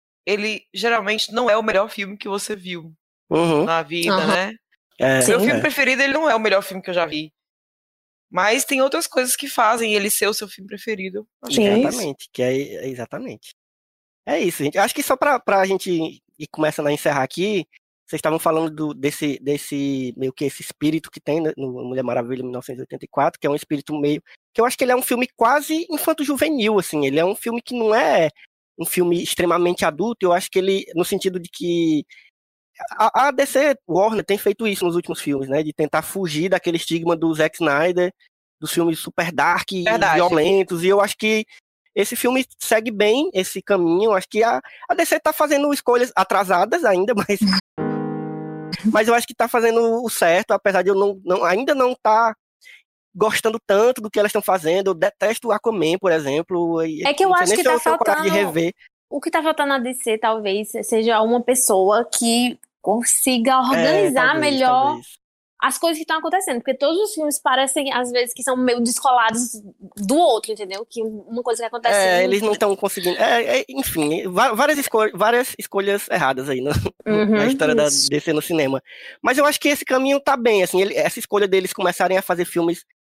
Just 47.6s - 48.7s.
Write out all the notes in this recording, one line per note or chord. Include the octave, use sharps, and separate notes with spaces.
D#3 G#3 B3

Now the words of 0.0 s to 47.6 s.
ele geralmente não é o melhor filme que você viu Uhum. na vida, Aham. né? É, Meu é. filme preferido, ele não é o melhor filme que eu já vi. Mas tem outras coisas que fazem ele ser o seu filme preferido. Que é. Exatamente, que é, é exatamente. É isso, gente. Acho que só pra, pra gente ir começando a encerrar aqui, vocês estavam falando do, desse, desse meio que esse espírito que tem né, no Mulher Maravilha 1984, que é um espírito meio. que eu acho que ele é um filme quase infanto-juvenil, assim. Ele é um filme que não é um filme extremamente adulto, eu acho que ele, no sentido de que a, DC Warner tem feito isso nos últimos filmes, né? De tentar fugir daquele estigma do Zack Snyder, dos filmes super dark e Verdade. violentos, e eu acho que esse filme segue bem esse caminho. Acho que a, a DC tá fazendo escolhas atrasadas ainda, mas,